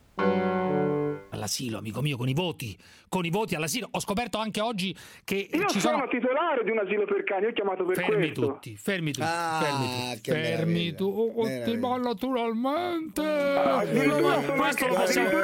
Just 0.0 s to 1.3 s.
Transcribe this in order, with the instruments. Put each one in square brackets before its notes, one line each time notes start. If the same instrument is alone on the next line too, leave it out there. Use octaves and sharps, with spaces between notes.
[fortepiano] G2 B4 [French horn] F#3
[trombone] D3